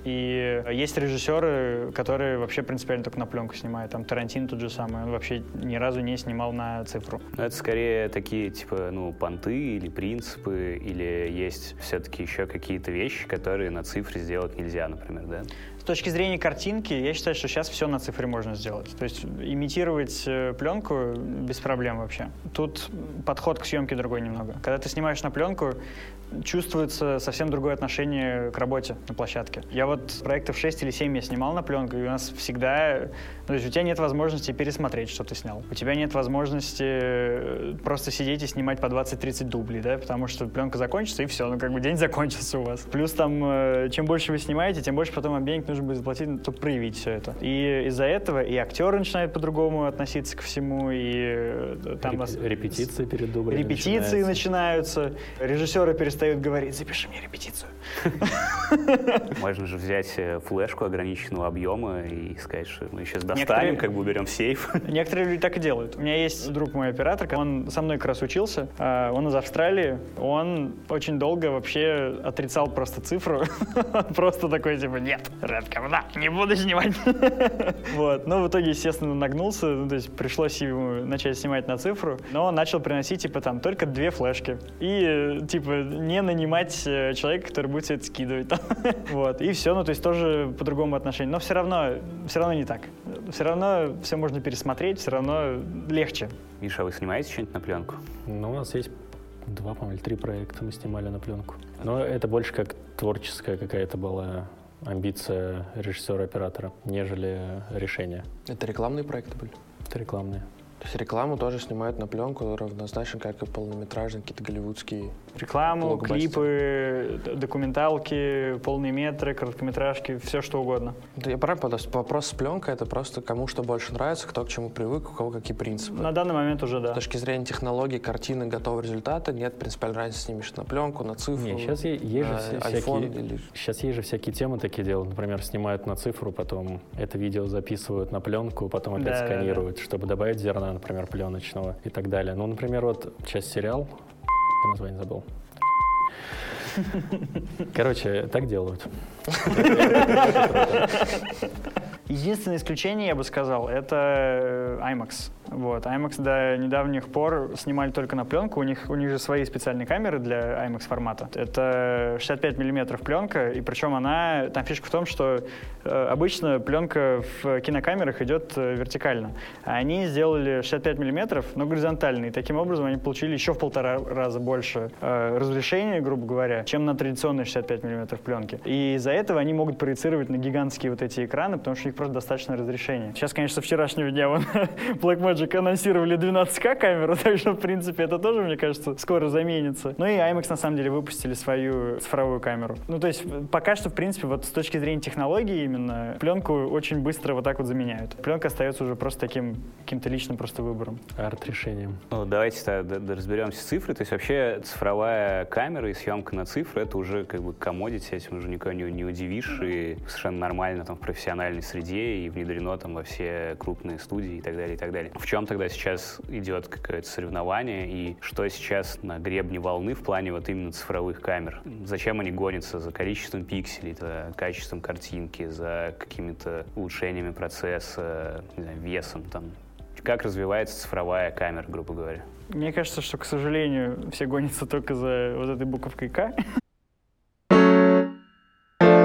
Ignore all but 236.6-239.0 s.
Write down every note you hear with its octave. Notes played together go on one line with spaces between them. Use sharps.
F#3 A3 C#4
F3 A3 D4